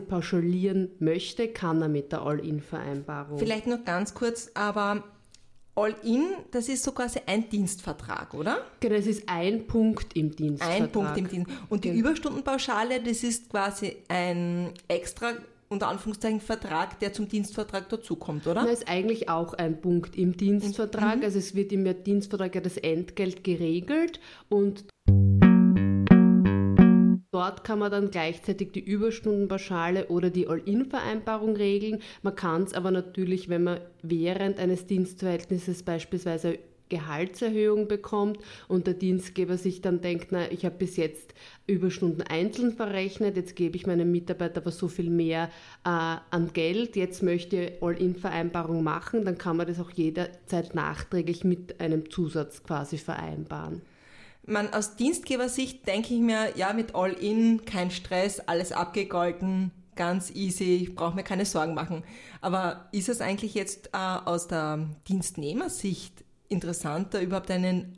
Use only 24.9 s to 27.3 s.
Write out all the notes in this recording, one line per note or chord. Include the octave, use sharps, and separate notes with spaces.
G2
F#3 A#3
G2
F#3 A#3
G2
F#3 A#3